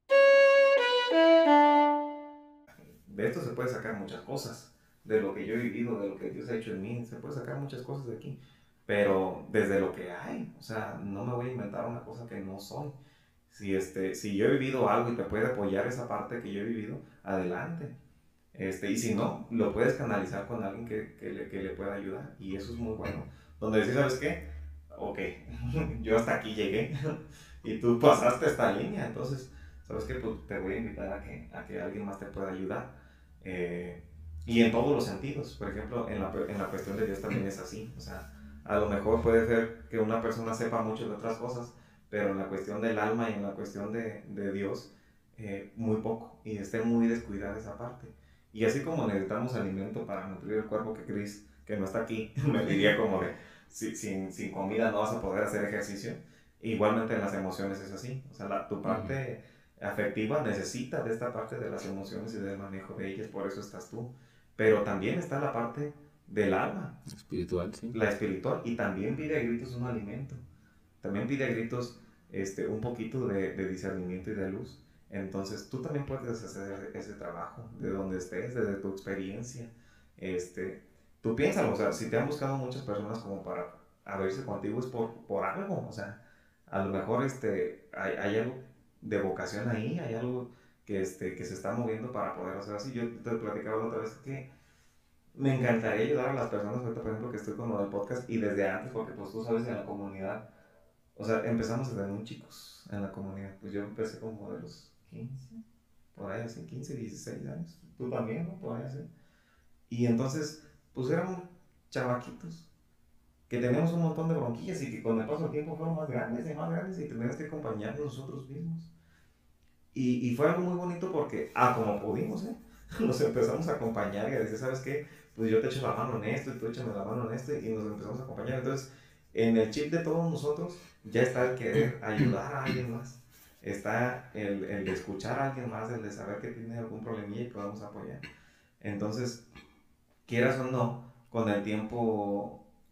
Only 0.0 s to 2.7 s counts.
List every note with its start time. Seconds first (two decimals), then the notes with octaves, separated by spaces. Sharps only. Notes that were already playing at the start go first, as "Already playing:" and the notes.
0.11 C#5
0.79 B4
1.14 E4
1.48 D4